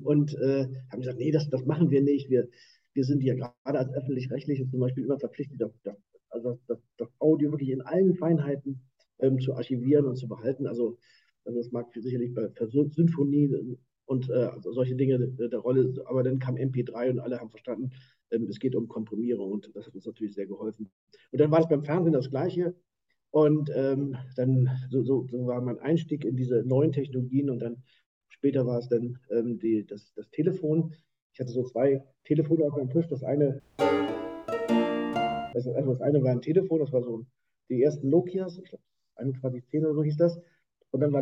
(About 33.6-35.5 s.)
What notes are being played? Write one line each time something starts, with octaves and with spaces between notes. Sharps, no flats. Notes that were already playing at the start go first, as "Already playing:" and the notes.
G2 D4 G#4 A#4 C#5 G5
E4
A#4 E5
F3 A#3 D4
D2 F5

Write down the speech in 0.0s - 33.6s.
und äh, haben gesagt, nee, das, das machen wir nicht. Wir, wir sind ja gerade als öffentlich-rechtliche zum Beispiel immer verpflichtet, das, also das, das Audio wirklich in allen Feinheiten ähm, zu archivieren und zu behalten. Also also das mag sicherlich bei Symphonie und äh, also solche Dinge der Rolle, aber dann kam MP3 und alle haben verstanden, ähm, es geht um Komprimierung und das hat uns natürlich sehr geholfen. Und dann war es beim Fernsehen das Gleiche. Und ähm, dann so, so, so, war mein Einstieg in diese neuen Technologien und dann später war es dann ähm, die, das, das Telefon. Ich hatte so zwei Telefone auf meinem Tisch. Das eine,